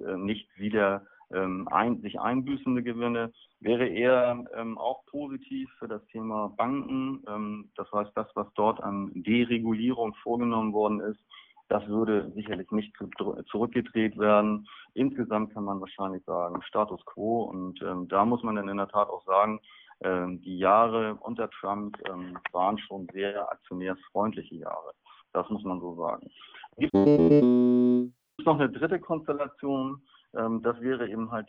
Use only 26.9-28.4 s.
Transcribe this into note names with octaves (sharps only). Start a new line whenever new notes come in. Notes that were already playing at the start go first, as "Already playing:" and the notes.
G2
D3
E2
D3
B2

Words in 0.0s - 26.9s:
äh, nicht wieder ähm, ein, sich einbüßende Gewinne, wäre eher ähm, auch positiv für das Thema Banken. Ähm, das heißt, das, was dort an Deregulierung vorgenommen worden ist, das würde sicherlich nicht zu, zurückgedreht werden. Insgesamt kann man wahrscheinlich sagen, Status quo. Und ähm, da muss man dann in der Tat auch sagen, ähm, die Jahre unter Trump ähm, waren schon sehr aktionärsfreundliche Jahre. Das muss man so sagen. Gibt